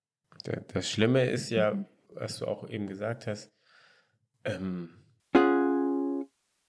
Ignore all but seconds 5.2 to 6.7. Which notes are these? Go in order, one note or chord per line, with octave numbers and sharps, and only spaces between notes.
C#4 F4 G#4 F#5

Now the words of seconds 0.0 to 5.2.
Das Schlimme ist ja, mhm was du auch eben gesagt hast, ähm,